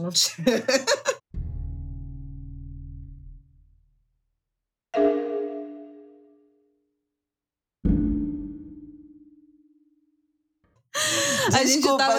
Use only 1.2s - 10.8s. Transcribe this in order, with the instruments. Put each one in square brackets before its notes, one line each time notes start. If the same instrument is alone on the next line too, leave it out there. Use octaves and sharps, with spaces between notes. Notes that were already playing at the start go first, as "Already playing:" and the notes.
[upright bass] D#1 C#3
[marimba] D4 G#4 A#4 E5 F5
[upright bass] D4 D#4